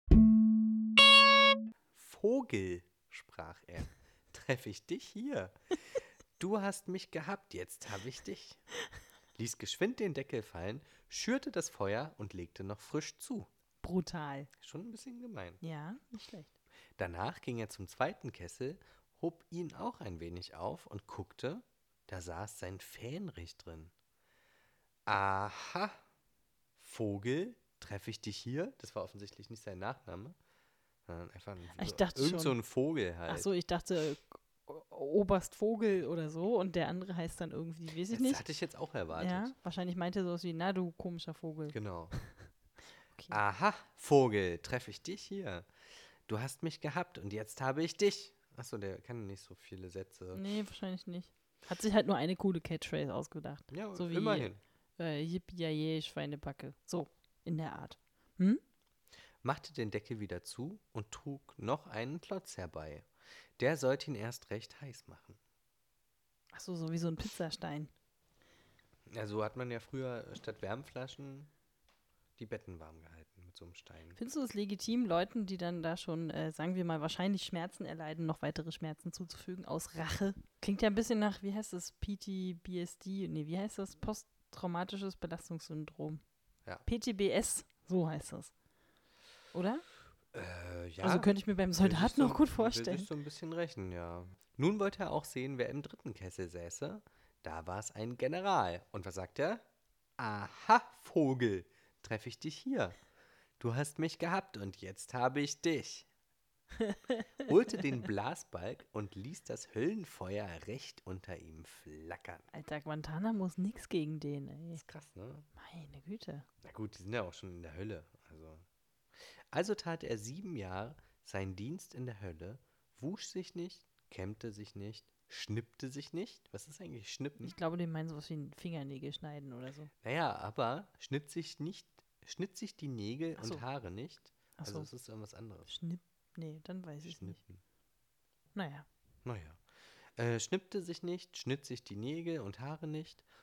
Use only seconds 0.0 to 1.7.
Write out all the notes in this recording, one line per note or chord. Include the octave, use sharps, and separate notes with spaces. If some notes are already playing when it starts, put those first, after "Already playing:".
A3
C#5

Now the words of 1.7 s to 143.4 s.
Vogel, sprach er, treff ich dich hier. Du hast mich gehabt, jetzt hab ich dich. Ließ geschwind den Deckel fallen, schürte das Feuer und legte noch frisch zu. Brutal. Schon ein bisschen gemein. Ja, nicht schlecht. Danach ging er zum zweiten Kessel, hob ihn auch ein wenig auf und guckte, da saß sein Fähnrich drin. Aha, Vogel, treffe ich dich hier? Das war offensichtlich nicht sein Nachname. Sondern einfach ein, Ich dachte irgend schon. so ein Vogel halt. Ach so, ich dachte O- Oberst Vogel oder so und der andere heißt dann irgendwie, weiß ich das nicht. hatte ich jetzt auch erwartet. Ja, wahrscheinlich meinte er sowas wie, na du komischer Vogel. Genau. Okay. Aha, Vogel, treffe ich dich hier? Du hast mich gehabt und jetzt habe ich dich. Achso, der kann nicht so viele Sätze. Nee, wahrscheinlich nicht. Hat sich halt nur eine coole Catchphrase ausgedacht. Ja, so wie, immerhin. Äh, Yippie, je, Schweinebacke. So, in der Art. machte den Deckel wieder zu und trug noch einen Klotz herbei. Der sollte ihn erst recht heiß machen. Ach so, so wie so ein Pizzastein. Ja, so hat man ja früher statt Wärmflaschen die Betten warm gehalten mit so einem Stein. Findest du es legitim, Leuten, die dann da schon, äh, sagen wir mal, wahrscheinlich Schmerzen erleiden, noch weitere Schmerzen zuzufügen aus Rache? Klingt ja ein bisschen nach, wie heißt das, PTBSD? Nee, wie heißt das? Posttraumatisches Belastungssyndrom. Ja. PTBS, so heißt das. Oder? Äh, ja. Also könnte ich mir beim Will Soldat sich so- noch gut vorstellen. sich so ein bisschen rächen, ja. Nun wollte er auch sehen, wer im dritten Kessel säße. Da war es ein General. Und was sagt er? Aha, Vogel, treffe ich dich hier. Du hast mich gehabt und jetzt habe ich dich. holte den Blasbalg und ließ das Höllenfeuer recht unter ihm flackern. Alter, Guantanamus nix gegen den, ey. ist krass, ne? Meine Güte. Na gut, die sind ja auch schon in der Hölle. Also, also tat er sieben Jahre seinen Dienst in der Hölle, wusch sich nicht, kämmte sich nicht, schnippte sich nicht. Was ist eigentlich Schnippen? Ich glaube, die meinen sowas wie ein Fingernägel schneiden oder so. Naja, aber schnitt sich nicht, schnitt sich die Nägel so. und Haare nicht. Ach Also so. es ist irgendwas anderes. Schnipp. Nee, dann weiß ich nicht. Naja. Naja. Äh, schnippte sich nicht, schnitt sich die Nägel und Haare nicht